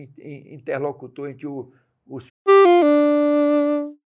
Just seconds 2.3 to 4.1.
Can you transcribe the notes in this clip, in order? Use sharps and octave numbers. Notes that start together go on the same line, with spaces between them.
G4
F4
D4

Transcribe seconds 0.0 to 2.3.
interlocutor entre o, os